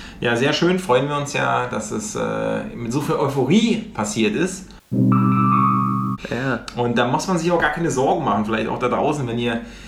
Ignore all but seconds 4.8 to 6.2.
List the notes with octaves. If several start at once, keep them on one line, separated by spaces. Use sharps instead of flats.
B2 G3 C4 D#4
D6 E6
D6 E6
C#6 D#6